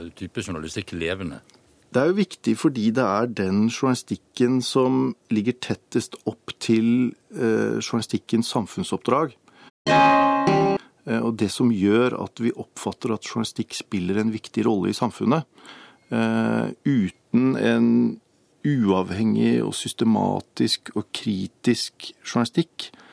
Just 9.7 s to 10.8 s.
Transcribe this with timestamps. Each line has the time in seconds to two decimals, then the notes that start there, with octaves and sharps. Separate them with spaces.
9.87 C#4 C5 D#5 C6
10.47 G3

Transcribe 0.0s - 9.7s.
type journalistikk levende? Det er jo viktig fordi det er den journalistikken som ligger tettest opp til eh, journalistikkens samfunnsoppdrag.